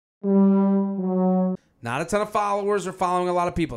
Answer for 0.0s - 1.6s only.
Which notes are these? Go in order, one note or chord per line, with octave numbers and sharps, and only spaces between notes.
G3
F#3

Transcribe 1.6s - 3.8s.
Not a ton of followers or following a lot of people.